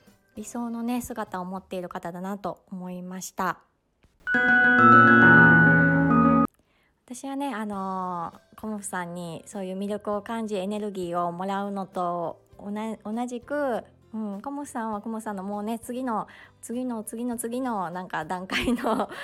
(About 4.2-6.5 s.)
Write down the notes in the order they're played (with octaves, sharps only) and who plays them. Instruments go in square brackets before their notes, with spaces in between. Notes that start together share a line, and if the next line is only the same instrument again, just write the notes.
[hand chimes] F#6
[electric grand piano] B3 [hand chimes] G#6
[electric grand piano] B3 [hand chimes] F#6
[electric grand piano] B3 [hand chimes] G#6
[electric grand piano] A#2 [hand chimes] E6
[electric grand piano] C#4 [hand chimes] F#6
[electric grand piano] A#2 [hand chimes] G#6
[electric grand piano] E2 [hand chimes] F#6
[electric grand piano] E2
E2
C#4
C#4
E2
[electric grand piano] A#3 [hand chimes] D#6
[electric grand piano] C#4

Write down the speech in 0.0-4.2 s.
理想のね姿を持っている方だなと思いました。